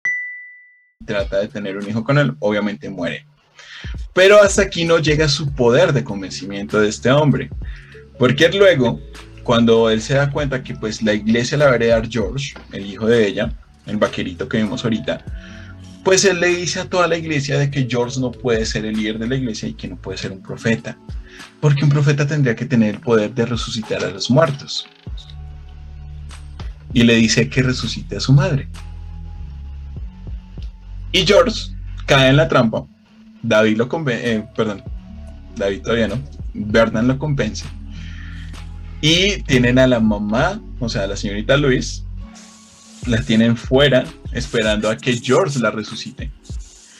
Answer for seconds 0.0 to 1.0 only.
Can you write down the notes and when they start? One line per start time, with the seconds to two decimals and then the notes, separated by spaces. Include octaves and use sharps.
0.05 B6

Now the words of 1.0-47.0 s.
trata de tener un hijo con él. Obviamente muere. Pero hasta aquí no llega su poder de convencimiento de este hombre. Porque luego, cuando él se da cuenta que pues la iglesia la va a heredar George, el hijo de ella, el vaquerito que vimos ahorita, pues él le dice a toda la iglesia de que George no puede ser el líder de la iglesia y que no puede ser un profeta, porque un profeta tendría que tener el poder de resucitar a los muertos. Y le dice que resucite a su madre. Y George cae en la trampa. David lo convence, eh, perdón, David todavía no, lo convence. Y tienen a la mamá, o sea, a la señorita Luis, la tienen fuera esperando a que George la resucite.